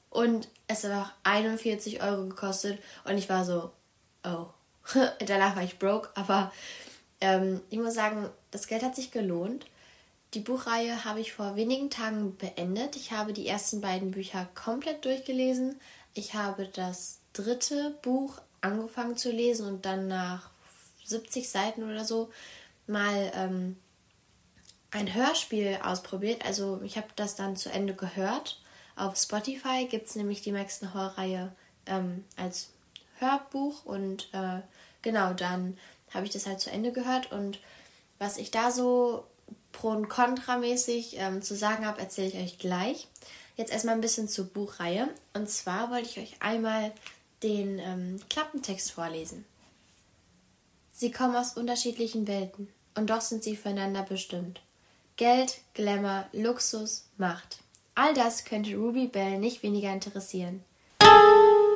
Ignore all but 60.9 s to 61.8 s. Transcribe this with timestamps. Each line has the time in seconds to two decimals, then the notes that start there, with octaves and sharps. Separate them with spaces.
61.01 G#4 A4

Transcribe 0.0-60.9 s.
Und es hat auch 41 Euro gekostet. Und ich war so, oh. Danach war ich broke, aber ähm, ich muss sagen, das Geld hat sich gelohnt. Die Buchreihe habe ich vor wenigen Tagen beendet. Ich habe die ersten beiden Bücher komplett durchgelesen. Ich habe das dritte Buch angefangen zu lesen und dann nach 70 Seiten oder so mal ähm, ein Hörspiel ausprobiert. Also ich habe das dann zu Ende gehört. Auf Spotify gibt es nämlich die Maxton Hall-Reihe ähm, als Hörbuch und äh, genau dann habe ich das halt zu Ende gehört und was ich da so pro und kontramäßig ähm, zu sagen habe, erzähle ich euch gleich. Jetzt erstmal ein bisschen zur Buchreihe. Und zwar wollte ich euch einmal den ähm, Klappentext vorlesen. Sie kommen aus unterschiedlichen Welten und doch sind sie füreinander bestimmt. Geld, Glamour, Luxus, Macht. All das könnte Ruby Bell nicht weniger interessieren.